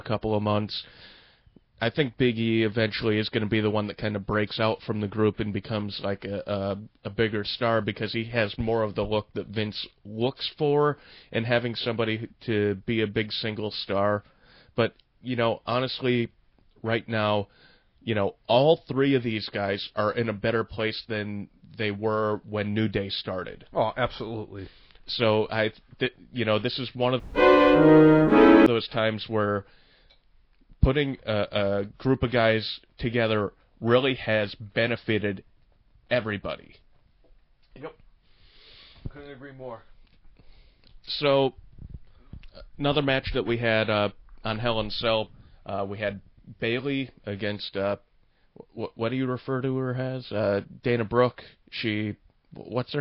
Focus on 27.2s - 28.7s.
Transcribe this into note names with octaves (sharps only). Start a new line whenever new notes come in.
D4 F#4 B4 C5
D#3 A#4
G#3 B3 C#4 D#4 E4 A4